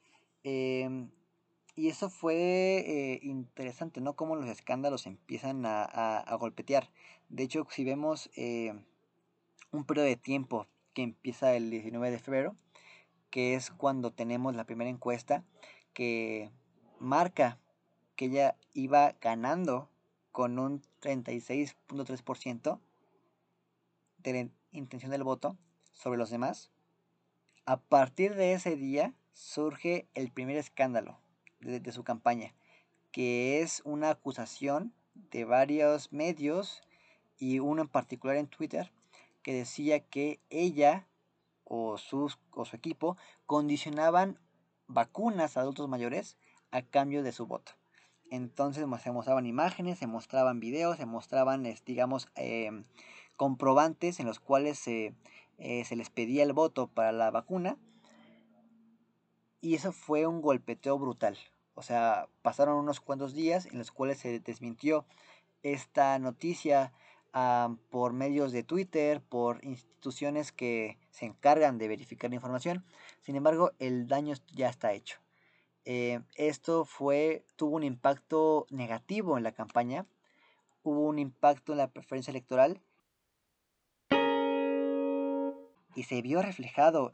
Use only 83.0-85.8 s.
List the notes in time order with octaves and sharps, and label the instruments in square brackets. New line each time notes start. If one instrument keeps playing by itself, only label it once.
[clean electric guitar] C#4 G#4 A#4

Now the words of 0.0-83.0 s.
Em, y eso fue eh, interesante, ¿no? Cómo los escándalos empiezan a, golpetear. De hecho, si vemos eh, un periodo de tiempo que empieza el 19 de febrero, que es cuando tenemos la primera encuesta, que marca que ella iba ganando con un 36.3% de la intención del voto sobre los demás. A partir de ese día surge el primer escándalo de, su campaña, que es una acusación de varios medios y uno en particular en Twitter que decía que ella o, sus, o su equipo condicionaban vacunas a adultos mayores a cambio de su voto. Entonces se mostraban imágenes, se mostraban videos, se mostraban, digamos, em, comprobantes en los cuales se, eh, se les pedía el voto para la vacuna. Y eso fue un golpeteo brutal. O sea, pasaron unos cuantos días en los cuales se desmintió esta noticia por medios de Twitter, por instituciones que se encargan de verificar la información. Sin embargo, el daño ya está hecho. Eh, esto fue, tuvo un impacto negativo en la campaña, hubo un impacto en la preferencia electoral